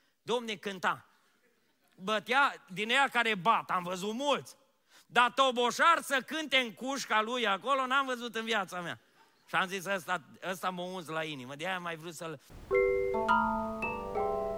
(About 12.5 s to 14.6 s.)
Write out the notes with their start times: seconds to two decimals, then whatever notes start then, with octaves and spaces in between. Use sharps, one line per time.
12.71 G4 B4 C7
13.14 A3
13.29 A#5 B5 D#6 F6
13.82 G2 A#5 D6 E7
14.15 G#4 E5 G5 C6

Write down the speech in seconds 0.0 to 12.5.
Domne, cânta. Bătea din ea care bat, am văzut mulți. Dar toboșar să cânte în cușca lui acolo, n-am văzut în viața mea. Și am zis, ăsta, ăsta mă unz la inimă, de aia am mai vrut să-l,